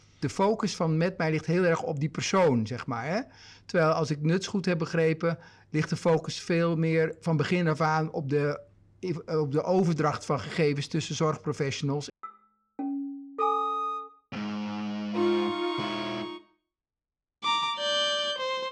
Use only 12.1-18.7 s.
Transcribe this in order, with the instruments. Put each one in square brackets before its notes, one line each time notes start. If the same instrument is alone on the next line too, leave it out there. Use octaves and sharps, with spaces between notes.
[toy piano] E6
C#4
[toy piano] A4 G#5 [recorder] D#6
[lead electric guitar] E2 G#2
[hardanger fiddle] D#4 C#6 [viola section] F4
[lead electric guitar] G#3 E4
[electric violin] A#5 D6
D5 G6
C5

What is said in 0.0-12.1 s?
De focus van met mij ligt heel erg op die persoon, zeg maar. Hè? Terwijl als ik nuts goed heb begrepen, ligt de focus veel meer van begin af aan op de, op de overdracht van gegevens tussen zorgprofessionals.